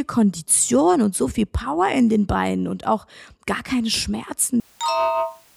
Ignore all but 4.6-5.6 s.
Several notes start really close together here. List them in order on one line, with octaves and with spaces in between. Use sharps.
A#5 D#6 C6 E5